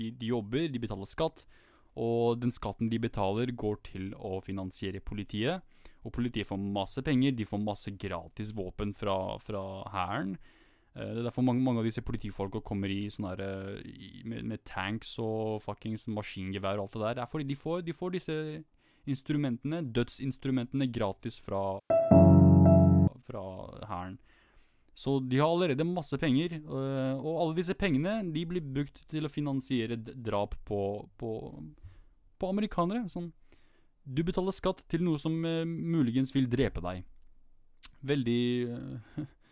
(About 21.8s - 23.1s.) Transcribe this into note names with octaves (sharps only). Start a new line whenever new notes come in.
E5
F#2 C#3 E3 E5
E5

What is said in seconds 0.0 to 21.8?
De, de, jobber, de betaler skatt. Og den skatten de betaler, går til å finansiere politiet. Og politiet får masse penger. De får masse gratis våpen fra hæren. Eh, det er derfor mange, mange av disse politifolka kommer i sånne her, eh, med, med tanks og fuckings maskingevær og alt det der. Det er fordi de får, de får disse instrumentene, dødsinstrumentene, gratis fra,